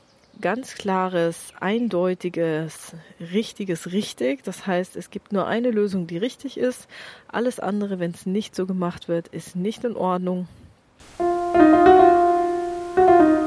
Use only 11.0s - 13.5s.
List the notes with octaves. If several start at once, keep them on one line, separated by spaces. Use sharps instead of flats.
F4
F4
D#4
F4
F#4
F4
F#4
F4
D#4